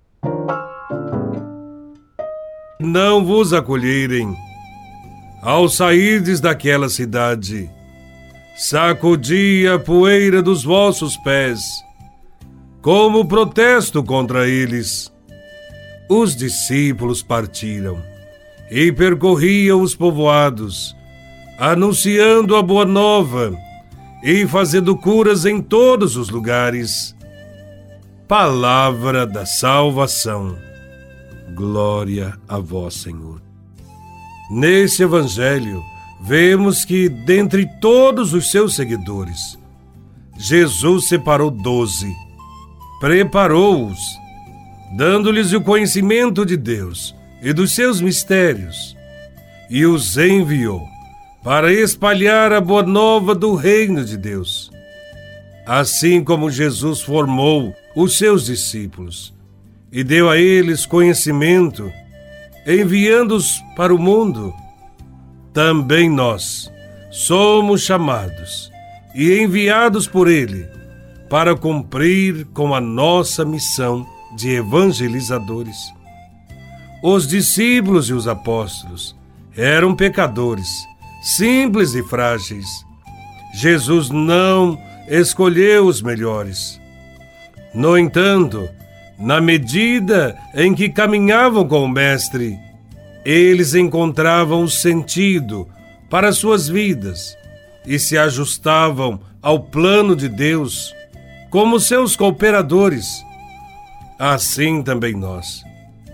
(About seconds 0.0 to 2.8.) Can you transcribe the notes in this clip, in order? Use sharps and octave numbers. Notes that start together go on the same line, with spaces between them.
D#3 F3 D4 A#4 C#5
C5 G#5 C#6 E6 F6
A#2 D3 C#4
A2 C#3 G3 B3
D4
D#5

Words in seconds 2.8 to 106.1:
não vos acolherem, ao sairdes daquela cidade, sacudi a poeira dos vossos pés, como protesto contra eles. Os discípulos partiram e percorriam os povoados, anunciando a boa nova e fazendo curas em todos os lugares. Palavra da salvação. Glória a vós, Senhor. Nesse evangelho, vemos que, dentre todos os seus seguidores, Jesus separou doze, preparou-os, dando-lhes o conhecimento de Deus e dos seus mistérios, e os enviou para espalhar a boa nova do reino de Deus. Assim como Jesus formou os seus discípulos e deu a eles conhecimento, enviando-os para o mundo, também nós somos chamados e enviados por Ele para cumprir com a nossa missão de evangelizadores. Os discípulos e os apóstolos eram pecadores, simples e frágeis. Jesus não escolheu os melhores. No entanto, na medida em que caminhavam com o Mestre, eles encontravam sentido para suas vidas e se ajustavam ao plano de Deus como seus cooperadores. Assim também nós